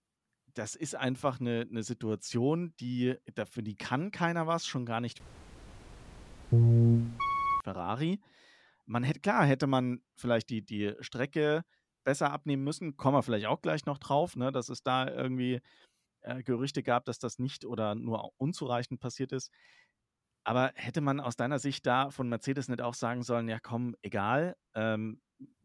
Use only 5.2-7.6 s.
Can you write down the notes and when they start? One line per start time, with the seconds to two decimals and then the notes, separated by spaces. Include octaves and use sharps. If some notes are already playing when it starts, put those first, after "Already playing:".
6.52 A#2
7.20 C#6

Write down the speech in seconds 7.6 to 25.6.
Ferrari. Man hätte klar, hätte man vielleicht die die Strecke besser abnehmen müssen, kommen wir vielleicht auch gleich noch drauf, ne, dass es da irgendwie, äh, Gerüchte gab, dass das nicht oder nur unzureichend passiert ist. Aber hätte man aus deiner Sicht da von Mercedes nicht auch sagen sollen: „Ja komm, egal, ähm,